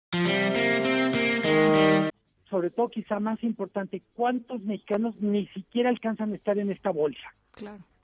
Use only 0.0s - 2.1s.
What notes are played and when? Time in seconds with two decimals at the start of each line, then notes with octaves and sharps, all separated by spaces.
0.14 F3
0.25 C3 G3
0.56 A#3
0.85 C4
1.15 A#3
1.44 D#3 G#3
1.75 G3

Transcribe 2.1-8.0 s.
sobre todo, quizá más importante, cuántos mexicanos ni siquiera alcanzan a estar en esta bolsa. Claro,